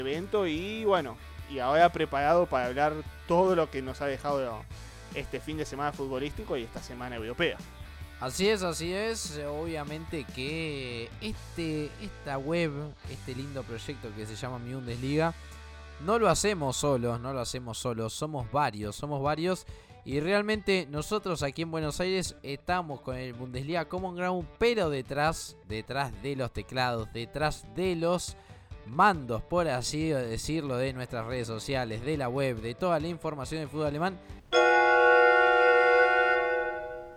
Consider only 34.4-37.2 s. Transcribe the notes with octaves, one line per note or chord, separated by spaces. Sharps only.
F4 F#4 B4 D#5 F5 G#5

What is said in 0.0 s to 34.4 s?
evento y bueno, y ahora preparado para hablar todo lo que nos ha dejado este fin de semana futbolístico y esta semana europea. Así es, así es. Obviamente que este, esta web, este lindo proyecto que se llama Mi Bundesliga, no lo hacemos solos, no lo hacemos solos, somos varios, somos varios. Y realmente nosotros aquí en Buenos Aires estamos con el Bundesliga Common Ground, pero detrás, detrás de los teclados, detrás de los mandos, por así decirlo, de nuestras redes sociales, de la web, de toda la información del fútbol alemán